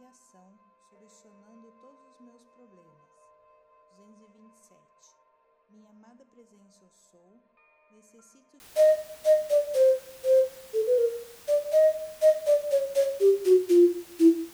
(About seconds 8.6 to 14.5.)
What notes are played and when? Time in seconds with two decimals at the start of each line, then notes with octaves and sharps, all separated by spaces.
8.76 D#5
9.25 D#5
9.50 D5
9.75 C5
10.24 C5
10.74 A4
10.87 B4
10.98 A#4
11.48 D5
11.72 D#5
12.22 D#5
12.47 D5
12.71 C#5
12.95 C#5
13.20 G4
13.45 F#4
13.69 F4
14.20 E4